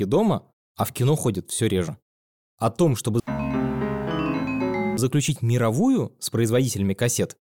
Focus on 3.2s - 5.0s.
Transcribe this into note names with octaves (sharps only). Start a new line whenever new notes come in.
C#2 A3
C4
C3 A3
G#3
E3 D#4
C#4
C4
A2 A3
C4
F#3 A3
G#3